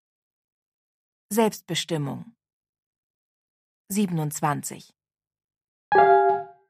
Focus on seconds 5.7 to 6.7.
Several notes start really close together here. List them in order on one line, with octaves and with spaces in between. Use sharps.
G#5 G4 F5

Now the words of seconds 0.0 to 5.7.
Selbstbestimmung 27